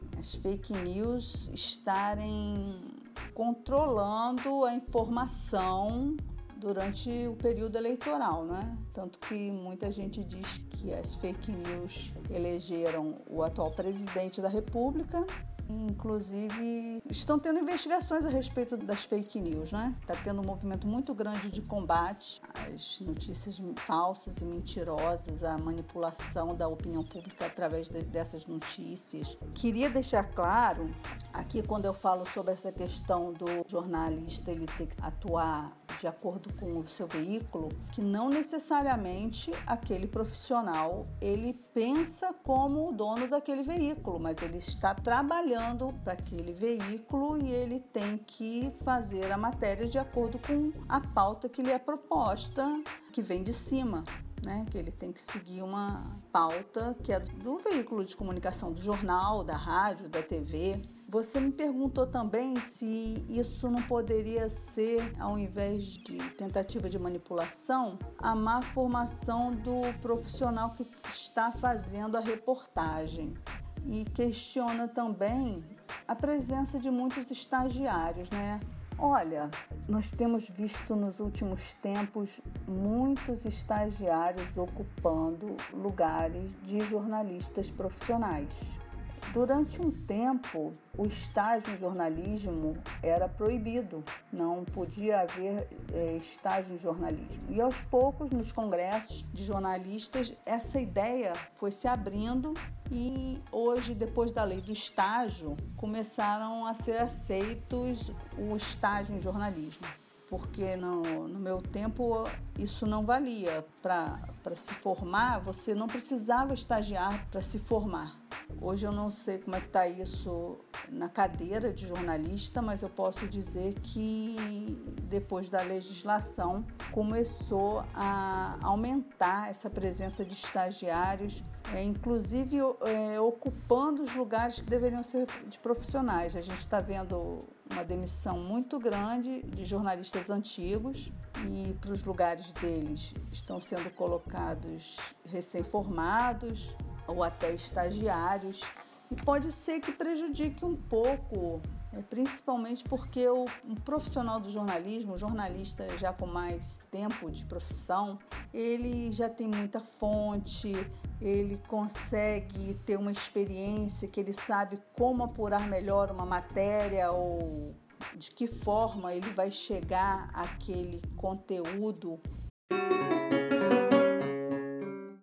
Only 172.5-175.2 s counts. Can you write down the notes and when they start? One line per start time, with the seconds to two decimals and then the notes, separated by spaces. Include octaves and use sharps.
172.71 G3 F#4
172.91 F#4
173.01 C#3
173.11 E4
173.31 C#3 C#4
173.51 C#4
173.61 G3
173.71 B3
173.91 G3 C#4
174.21 C#3
174.51 C#3
174.82 G3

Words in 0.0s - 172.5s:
as fake news estarem controlando a informação durante o período eleitoral, né? Tanto que muita gente diz que as fake news elegeram o atual presidente da República Inclusive, estão tendo investigações a respeito das fake news, né? Está tendo um movimento muito grande de combate às notícias falsas e mentirosas, à manipulação da opinião pública através de, dessas notícias. Queria deixar claro, aqui quando eu falo sobre essa questão do jornalista ele ter que atuar de acordo com o seu veículo, que não necessariamente aquele profissional ele pensa como o dono daquele veículo, mas ele está trabalhando para aquele veículo e ele tem que fazer a matéria de acordo com a pauta que lhe é proposta, que vem de cima né? Que ele tem que seguir uma pauta que é do veículo de comunicação, do jornal, da rádio, da TV. Você me perguntou também se isso não poderia ser, ao invés de tentativa de manipulação, a má formação do profissional que está fazendo a reportagem. E questiona também a presença de muitos estagiários, né? Olha, nós temos visto nos últimos tempos muitos estagiários ocupando lugares de jornalistas profissionais. Durante um tempo, o estágio em jornalismo era proibido, não podia haver é, estágio em jornalismo. E aos poucos, nos congressos de jornalistas, essa ideia foi se abrindo e hoje, depois da lei do estágio, começaram a ser aceitos o estágio em jornalismo porque no, no, meu tempo isso não valia. Para se formar, você não precisava estagiar para se formar. Hoje eu não sei como é que está isso na cadeira de jornalista, mas eu posso dizer que depois da legislação começou a aumentar essa presença de estagiários, é, inclusive é, ocupando os lugares que deveriam ser de profissionais. A gente está vendo uma demissão muito grande de jornalistas antigos e para os lugares deles estão sendo colocados recém-formados ou até estagiários e pode ser que prejudique um pouco, né, principalmente porque o um profissional do jornalismo, jornalista já com mais tempo de profissão, ele já tem muita fonte, ele consegue ter uma experiência que ele sabe como apurar melhor uma matéria ou de que forma ele vai chegar àquele conteúdo